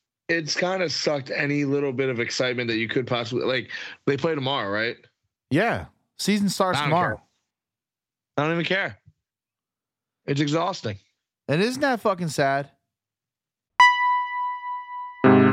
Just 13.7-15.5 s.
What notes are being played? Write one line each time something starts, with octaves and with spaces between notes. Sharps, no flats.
B5
G#2 C3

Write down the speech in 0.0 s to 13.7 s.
it's kind of sucked any little bit of excitement that you could possibly like. They play tomorrow, right? Yeah, season starts tomorrow. Care. I don't even care. It's exhausting. And isn't that fucking sad?